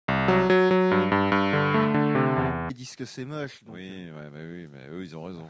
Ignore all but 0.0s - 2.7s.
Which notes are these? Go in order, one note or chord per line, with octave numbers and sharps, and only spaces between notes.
C2
F#3
F#3
F#3
G2
G2
G2
D3
A3
D3
C3
E2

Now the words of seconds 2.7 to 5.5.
ils disent que c'est moche. donc, Oui, ouais, mais oui, mais eux, ils ont raison.